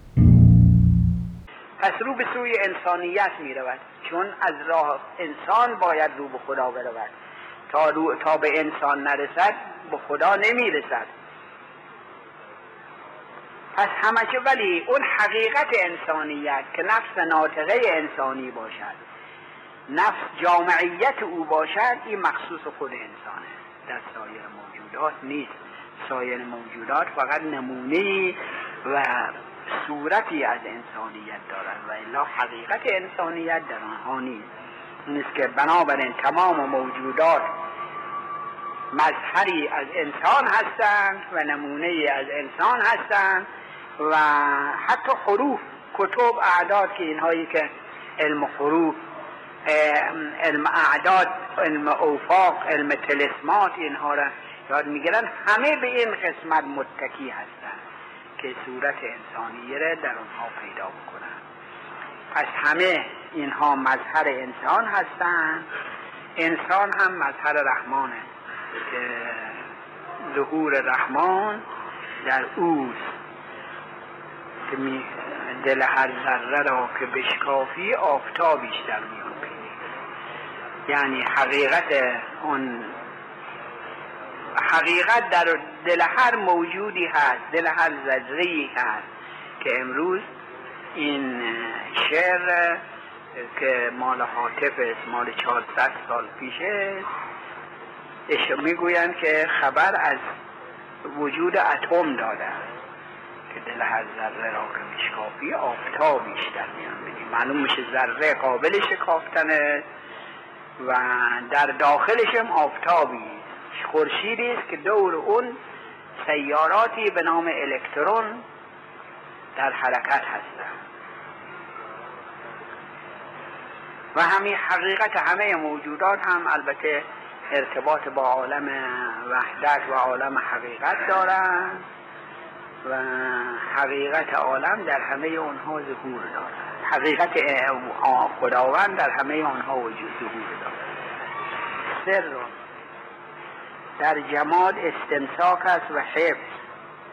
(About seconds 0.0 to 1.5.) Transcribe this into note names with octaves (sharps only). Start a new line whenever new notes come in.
E1 A#1 F2